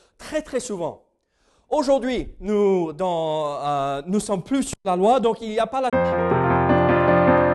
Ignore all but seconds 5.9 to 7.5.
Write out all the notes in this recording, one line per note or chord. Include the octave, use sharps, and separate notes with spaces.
F2 C5
F3
A#4
C3
F4
F2
F2 D4
F2 F4
F3 D4
F2 C4